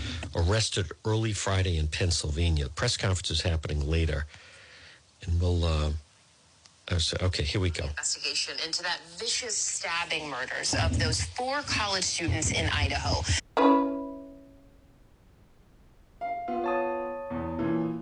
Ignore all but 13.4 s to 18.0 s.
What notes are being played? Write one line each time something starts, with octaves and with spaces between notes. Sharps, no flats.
C#4 E4 B4
F5
B3 F4
C#5 A5 D#6
E2
A#2 E3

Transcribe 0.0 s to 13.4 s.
arrested early Friday in Pennsylvania. The press conference is happening later. And we'll. Uh, Oh, okay, here we go. Investigation into that vicious stabbing murders of those four college students in Idaho.